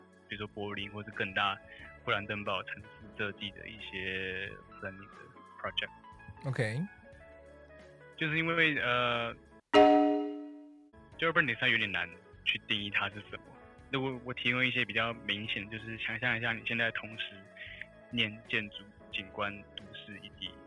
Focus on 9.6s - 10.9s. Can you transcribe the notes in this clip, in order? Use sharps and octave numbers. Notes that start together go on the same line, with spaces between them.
D4 G#4 D#5 F#5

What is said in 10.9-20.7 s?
就 urban design 有点难 去定义它是什么。那我我提供一些比较明显，就是想象一下，你现在同时念建筑、景观、都市以及